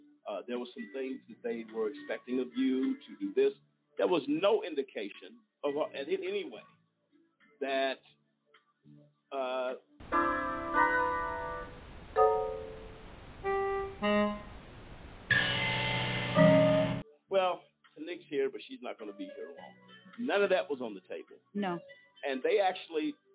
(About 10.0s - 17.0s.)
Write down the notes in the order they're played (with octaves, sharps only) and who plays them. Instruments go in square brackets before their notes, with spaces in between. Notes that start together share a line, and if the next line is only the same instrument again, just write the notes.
[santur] C4 D4 E4 D5
D4 B4 A#5
[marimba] A4 C5 C#5 F#5 A#5 D#6
[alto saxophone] G4
G#3
[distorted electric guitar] B1 D4 [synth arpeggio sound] G#6 A6
[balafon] E3 G3 C#4 [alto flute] D#5